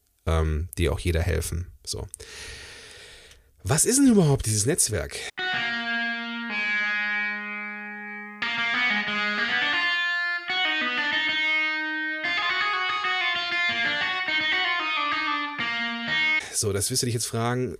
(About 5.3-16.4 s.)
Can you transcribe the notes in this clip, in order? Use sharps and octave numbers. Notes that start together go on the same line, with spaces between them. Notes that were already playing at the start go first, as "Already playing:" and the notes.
F#4
A#3
G#3
A#3
A#3
B3
G#3
G#3
A#3
B3
D4
F4
F#4
D#4
B3
D4
D#4
D#4
F4
G#4
F4
F#4
G#4
F#4
G#4
F#4
F4
F4
F4
A#3
D4
F#4
D#4
D#4
F#4
F4
D#4
D4
D#4
D4
A#3
D#4